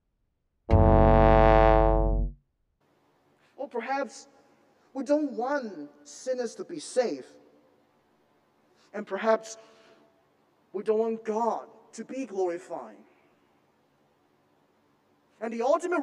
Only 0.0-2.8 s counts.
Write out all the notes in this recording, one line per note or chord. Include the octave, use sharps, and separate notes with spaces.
F#1 D#2 A2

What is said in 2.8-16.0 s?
Or perhaps we don't want sinners to be saved. And perhaps we don't want God to be glorified. And the ultimate